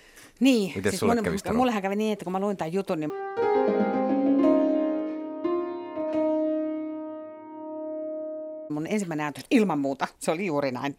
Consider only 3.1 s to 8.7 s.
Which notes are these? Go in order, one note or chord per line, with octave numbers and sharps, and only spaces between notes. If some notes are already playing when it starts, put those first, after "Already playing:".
Already playing: G4
A#4
G#4
C4
G#3
G#3
C4
C#4
C#4
F4
D#4
F4
D#4
D#4